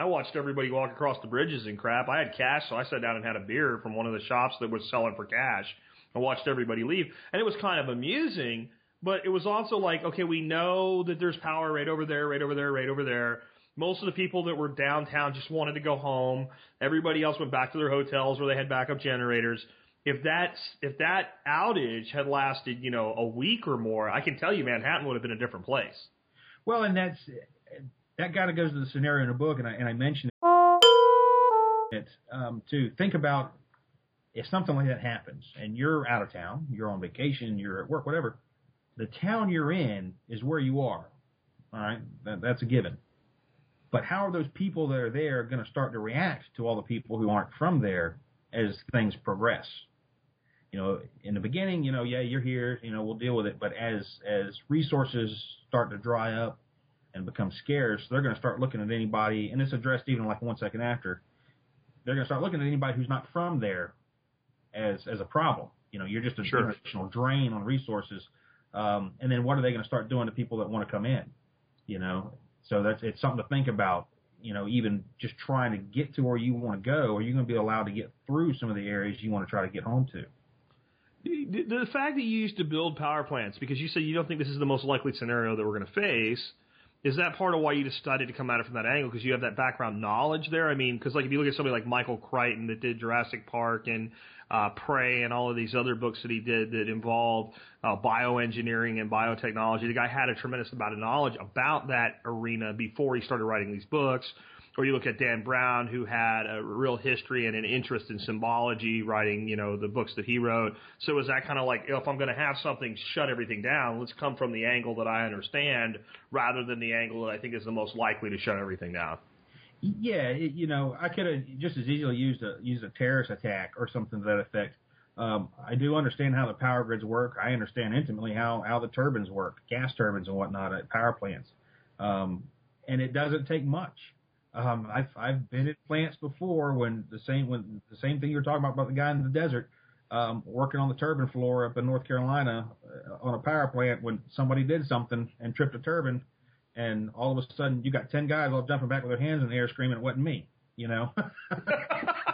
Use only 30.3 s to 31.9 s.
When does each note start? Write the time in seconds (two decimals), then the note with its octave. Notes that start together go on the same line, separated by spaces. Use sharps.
30.44 F4
30.82 A#4 B4
31.51 A4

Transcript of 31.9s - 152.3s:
it um, too. Think about if something like that happens, and you're out of town, you're on vacation, you're at work, whatever the town you're in is where you are. All right, that, that's a given. But how are those people that are there going to start to react to all the people who aren't from there as things progress? You know, in the beginning, you know, yeah, you're here, you know, we'll deal with it. But as as resources start to dry up and become scarce, they're going to start looking at anybody, and it's addressed even like one second after. They're going to start looking at anybody who's not from there as as a problem. You know, you're just a Sure. additional drain on resources um, and then what are they going to start doing to people that want to come in? You know, so that's it's something to think about. You know, even just trying to get to where you want to go, are you going to be allowed to get through some of the areas you want to try to get home to? The, the fact that you used to build power plants because you said you don't think this is the most likely scenario that we're going to face. Is that part of why you decided to come at it from that angle? Because you have that background knowledge there. I mean, because like if you look at somebody like Michael Crichton that did Jurassic Park and uh, Prey and all of these other books that he did that involved uh, bioengineering and biotechnology, the guy had a tremendous amount of knowledge about that arena before he started writing these books. Or you look at Dan Brown, who had a real history and an interest in symbology, writing, you know, the books that he wrote. So is that kind of like, if I'm going to have something shut everything down, let's come from the angle that I understand rather than the angle that I think is the most likely to shut everything down? Yeah, it, you know, I could have just as easily used a used a terrorist attack or something to that effect. Um, I do understand how the power grids work. I understand intimately how how the turbines work, gas turbines and whatnot at power plants. Um, and it doesn't take much. Um, I've I've been at plants before when the same when the same thing you're talking about about the guy in the desert um, working on the turbine floor up in North Carolina uh, on a power plant when somebody did something and tripped a turbine, and all of a sudden you got ten guys all jumping back with their hands in the air screaming it wasn't me, you know.